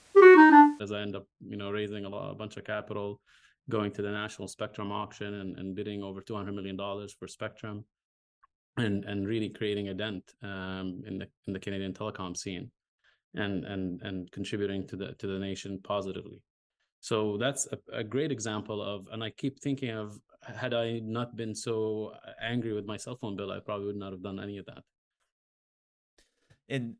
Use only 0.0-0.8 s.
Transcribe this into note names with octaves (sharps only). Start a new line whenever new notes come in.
G4
F#4
D#4
D4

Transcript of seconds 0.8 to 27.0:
is i end up you know raising a lot a bunch of capital going to the national spectrum auction and, and bidding over 200 million dollars for spectrum and and really creating a dent um, in the in the canadian telecom scene and and and contributing to the to the nation positively. So that's a, a, great example of and i keep thinking of had i not been so angry with my cell phone bill i probably would not have done any of that. And